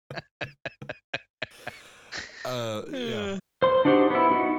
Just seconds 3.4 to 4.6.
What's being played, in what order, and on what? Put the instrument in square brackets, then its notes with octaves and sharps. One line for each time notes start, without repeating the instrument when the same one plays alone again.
[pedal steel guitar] C5 C6
D4 D#4 F#4 G4 C5
B3 E4
D#4 F#4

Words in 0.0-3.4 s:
Uh, yeah.